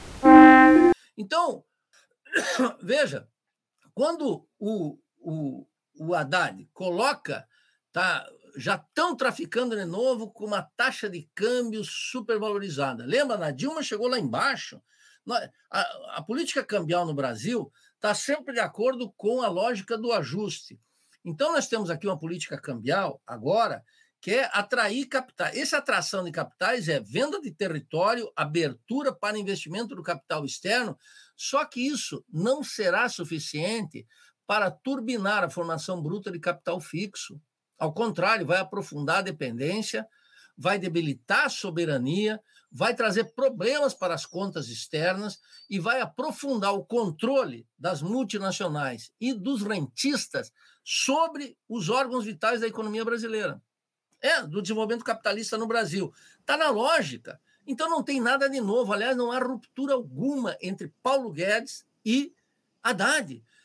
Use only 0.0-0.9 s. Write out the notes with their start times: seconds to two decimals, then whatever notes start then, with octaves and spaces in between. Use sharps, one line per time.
0.25 C4 D#4
0.76 F4